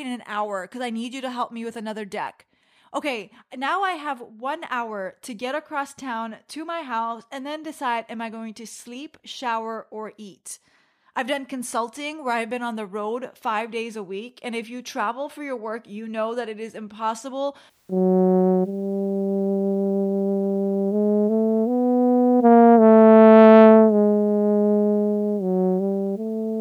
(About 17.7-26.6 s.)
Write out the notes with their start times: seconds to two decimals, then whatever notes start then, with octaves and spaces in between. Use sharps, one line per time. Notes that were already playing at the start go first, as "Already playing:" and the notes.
17.92 F#3
18.66 G3
20.92 G#3
21.29 A3
21.67 B3
22.42 A#3
22.79 A3
23.92 G#3
25.42 F#3
25.80 G3
26.17 A3